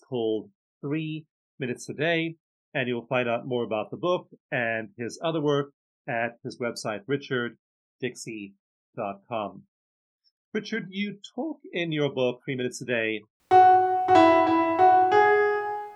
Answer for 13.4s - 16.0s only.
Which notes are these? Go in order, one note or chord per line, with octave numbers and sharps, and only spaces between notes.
F#4
F#4
E4
E4
F#4
G#4